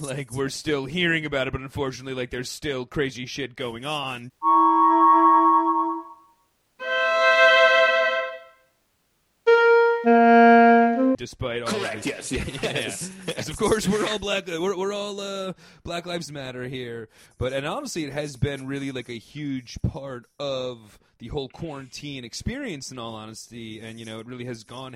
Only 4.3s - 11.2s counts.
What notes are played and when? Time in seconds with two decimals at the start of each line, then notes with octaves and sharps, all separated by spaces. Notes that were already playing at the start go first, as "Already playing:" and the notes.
4.43 E4 A#5 C#6
6.85 C5 E5
9.47 A#4
10.06 A#3
10.96 C4